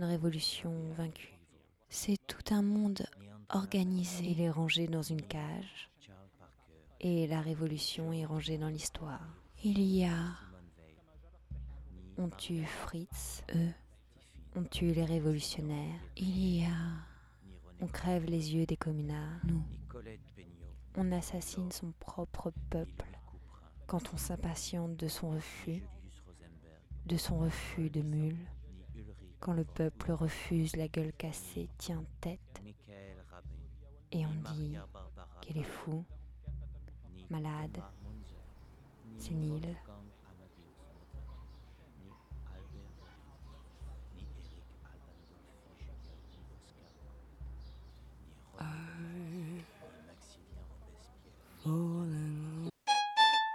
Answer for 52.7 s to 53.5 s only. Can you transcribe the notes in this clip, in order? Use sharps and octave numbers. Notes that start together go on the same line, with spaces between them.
G#5
A5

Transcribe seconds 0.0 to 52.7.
révolution vaincue. C'est tout un monde organisé. Il est rangé dans une cage et la révolution est rangée dans l'histoire. Il y a... On tue Fritz, eux. On tue les révolutionnaires. Il y a... On crève les yeux des communards, nous. On assassine son propre peuple. Quand on s'impatiente de son refus, de son refus de mule, quand le peuple refuse la gueule cassée, tient tête, et on dit qu'elle est fou, malade, sénile. Euh,